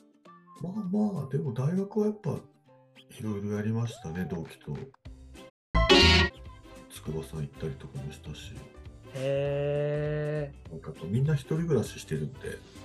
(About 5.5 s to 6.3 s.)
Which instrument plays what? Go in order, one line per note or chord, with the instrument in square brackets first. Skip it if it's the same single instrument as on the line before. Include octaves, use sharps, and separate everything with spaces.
[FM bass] A1 [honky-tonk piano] E5 C6 B6
[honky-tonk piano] G3 F4 [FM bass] C#4 [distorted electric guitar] F#4 A#5
[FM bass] E2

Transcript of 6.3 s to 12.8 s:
筑波山行ったりとかもしたし、へえ、なんかあとみんな一人暮らししてるんで、